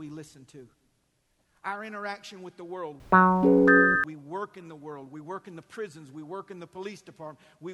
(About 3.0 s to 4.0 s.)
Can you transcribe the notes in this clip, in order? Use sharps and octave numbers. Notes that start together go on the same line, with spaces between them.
F#3
C#4 G#4 B4
D#6 G6 A6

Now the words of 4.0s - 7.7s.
We work in the world. We work in the prisons. We work in the police department. We